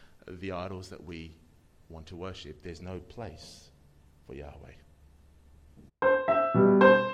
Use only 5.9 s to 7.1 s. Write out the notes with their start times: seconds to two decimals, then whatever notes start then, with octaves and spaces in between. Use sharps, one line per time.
6.02 C5
6.28 E5
6.54 B2 G3
6.81 C5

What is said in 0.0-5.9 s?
the idols that we want to worship. There's no place for Yahweh.